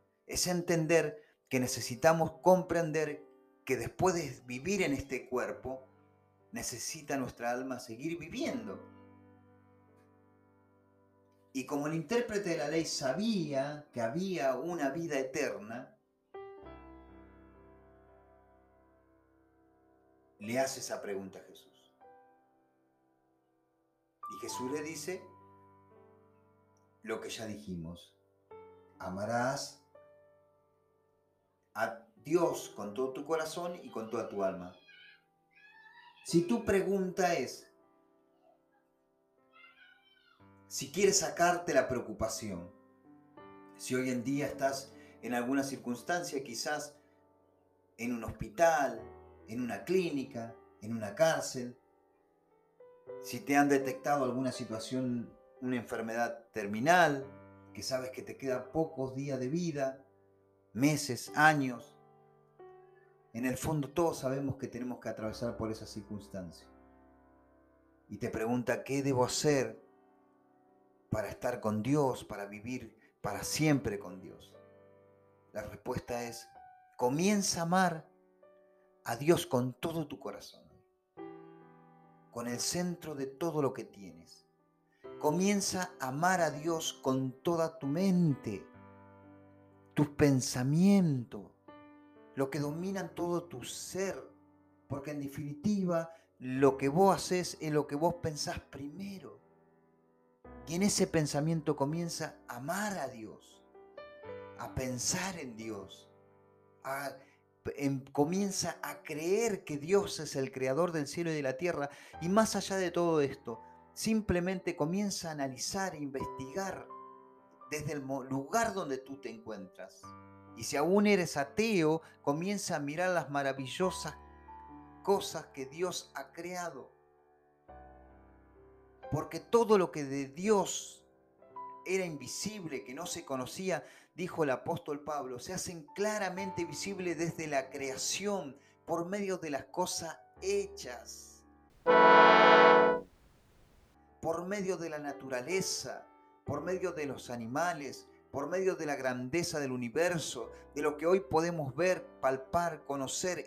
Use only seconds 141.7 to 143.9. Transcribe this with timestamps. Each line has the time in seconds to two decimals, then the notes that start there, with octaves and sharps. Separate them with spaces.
141.86 F#2 E3 A3 B4
142.44 B4